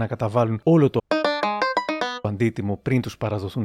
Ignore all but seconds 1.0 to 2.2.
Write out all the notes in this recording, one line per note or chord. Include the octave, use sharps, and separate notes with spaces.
D#4
D4
G#3
C5
B5
D#4
B3